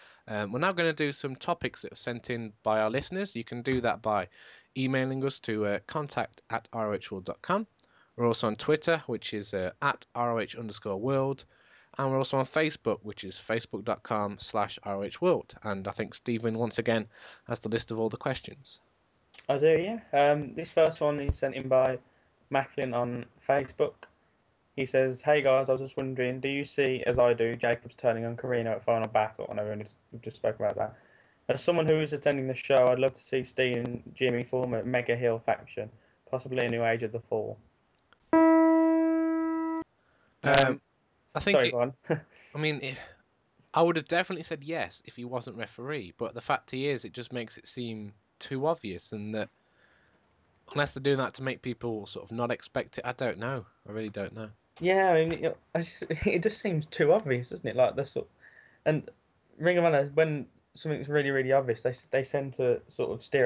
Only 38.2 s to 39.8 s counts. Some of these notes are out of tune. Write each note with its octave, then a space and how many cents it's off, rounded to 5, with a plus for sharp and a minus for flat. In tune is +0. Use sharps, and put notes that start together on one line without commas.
E4 -30